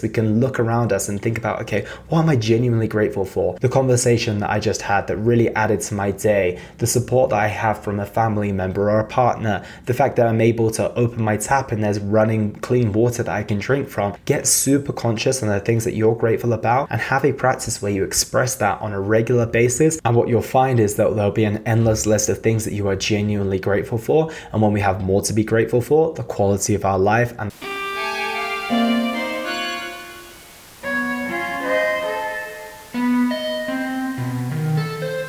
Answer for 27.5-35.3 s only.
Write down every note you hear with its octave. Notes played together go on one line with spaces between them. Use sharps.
G4
A3 G#5 C#7
F5
A#3 C4 D5 E5
D#4 C5 C6
F4 C#5 F#6
B3 C#5
C#4 F4
C5 D#5
A4
B3
D#5
C4
B2
D#3
A4
C5